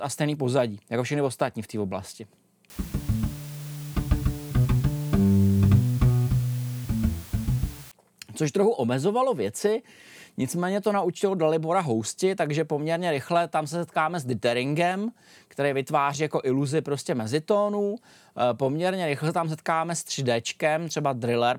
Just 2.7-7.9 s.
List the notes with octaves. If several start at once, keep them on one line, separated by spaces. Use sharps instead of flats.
E3
D3
A2
D3
D3
D3
D3
B2
B2
D3
G2
D3
B2
B2
B2
A2
E2
A2
B2
D3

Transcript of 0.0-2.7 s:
a stejný pozadí, jako všechny ostatní v té oblasti